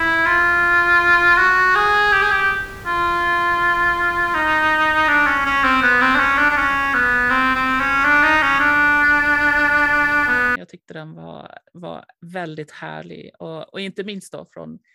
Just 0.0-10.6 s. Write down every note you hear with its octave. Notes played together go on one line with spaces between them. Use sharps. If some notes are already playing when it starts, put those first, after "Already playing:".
Already playing: E4
F4
F#4
G#4
G4
G#4
G4
F4
D#4
D4
C#4
C#4
C4
B3
C4
D4
C#4
D4
D4
C#4
B3
C4
C4
C#4
D4
D#4
C#4
D4
B3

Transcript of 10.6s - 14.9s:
Jag tyckte den var, var väldigt härlig och, och inte minst då från